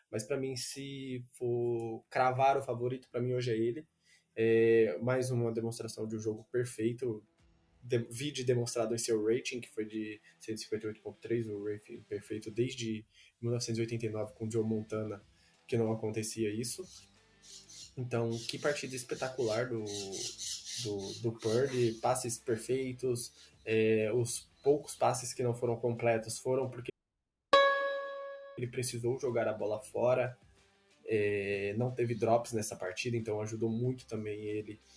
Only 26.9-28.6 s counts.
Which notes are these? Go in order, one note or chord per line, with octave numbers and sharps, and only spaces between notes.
C#5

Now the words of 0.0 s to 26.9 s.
Mas para mim, se for cravar o favorito, para mim hoje é ele. É mais uma demonstração de um jogo perfeito. De, vídeo demonstrado em seu rating, que foi de 158.3, o rating perfeito desde 1989 com Joe Montana, que não acontecia isso. Então, que partida espetacular do, do, do Purdy, passes perfeitos, é, os poucos passes que não foram completos foram porque